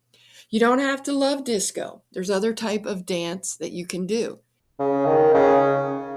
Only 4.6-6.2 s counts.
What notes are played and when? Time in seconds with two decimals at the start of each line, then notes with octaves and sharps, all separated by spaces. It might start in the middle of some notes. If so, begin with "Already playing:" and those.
4.79 C#3
5.06 D#3
5.34 C#3